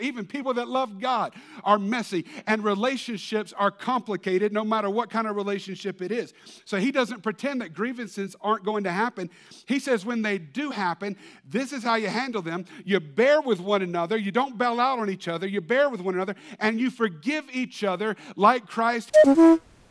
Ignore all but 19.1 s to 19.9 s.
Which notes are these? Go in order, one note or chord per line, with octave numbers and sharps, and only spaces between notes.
D#5
C#4
E4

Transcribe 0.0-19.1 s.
even people that love God are messy, and relationships are complicated no matter what kind of relationship it is. So he doesn't pretend that grievances aren't going to happen. He says when they do happen, this is how you handle them. You bear with one another, you don't bail out on each other, you bear with one another, and you forgive each other like Christ